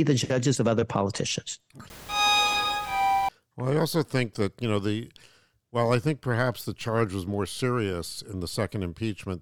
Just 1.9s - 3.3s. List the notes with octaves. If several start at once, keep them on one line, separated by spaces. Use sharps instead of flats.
G#5 D#6
G5 B5